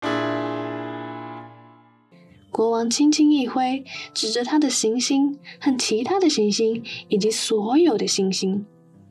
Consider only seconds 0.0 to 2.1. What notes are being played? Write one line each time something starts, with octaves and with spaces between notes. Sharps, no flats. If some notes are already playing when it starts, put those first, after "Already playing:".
A#2 D4 E4 G#4